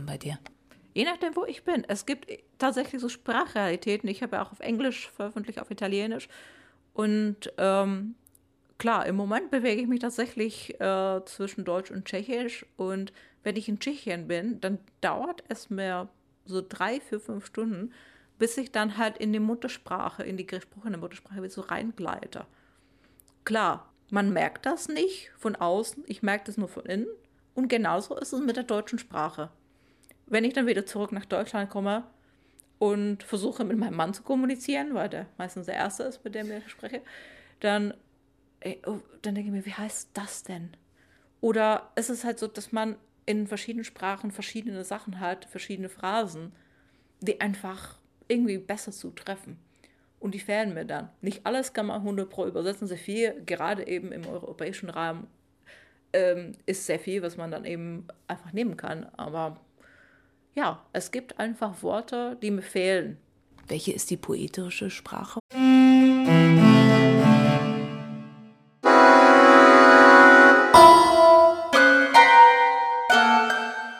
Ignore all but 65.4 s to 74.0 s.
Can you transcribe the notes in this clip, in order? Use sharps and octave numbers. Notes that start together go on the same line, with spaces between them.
C4
E3
C3 A3
D3 A3
C4 C#4 E4 F#4 G#4 B4
E4 F4 E5 B5
C#4 C5 D#6 F#6
B4 G5 A#5 C6
A#3 A4 F#5
G6